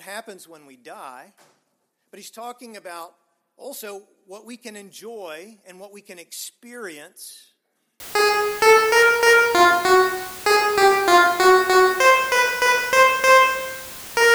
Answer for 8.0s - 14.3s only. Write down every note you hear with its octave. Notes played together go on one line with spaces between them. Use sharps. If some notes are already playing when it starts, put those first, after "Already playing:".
G#4
A4
A#4
A#4
F4
F#4
G#4
G4
F4
F#4
F#4
C5
B4
B4
C5
C5
A#4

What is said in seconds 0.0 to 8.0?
happens when we die, but he's talking about also what we can enjoy and what we can experience